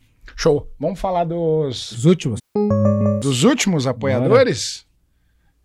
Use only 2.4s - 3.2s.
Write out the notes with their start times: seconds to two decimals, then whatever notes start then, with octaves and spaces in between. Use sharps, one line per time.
2.55 G#3 G#4
2.70 G#2 C#5
2.85 G#3 D5
3.01 G#3 D5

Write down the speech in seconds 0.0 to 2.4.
Show. Vamos falar dos, dos últimos.